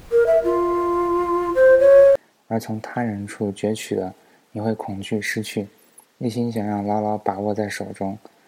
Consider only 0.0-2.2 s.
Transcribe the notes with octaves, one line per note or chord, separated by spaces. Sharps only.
A#4
E5
F4
C5
C#5